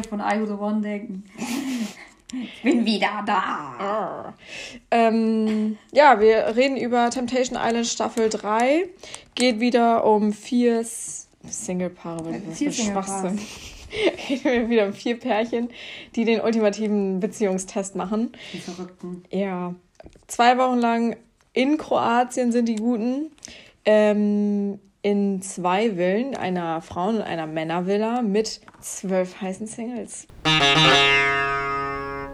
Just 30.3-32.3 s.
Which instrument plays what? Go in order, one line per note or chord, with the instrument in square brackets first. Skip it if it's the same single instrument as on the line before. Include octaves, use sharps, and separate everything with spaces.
[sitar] D#3
C#3
D#3
C3
C#3